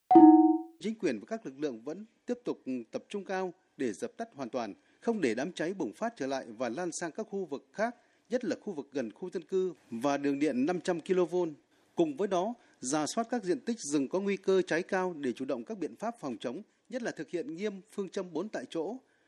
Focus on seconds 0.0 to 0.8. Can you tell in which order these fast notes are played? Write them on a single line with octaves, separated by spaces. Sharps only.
F#5 E4 D#4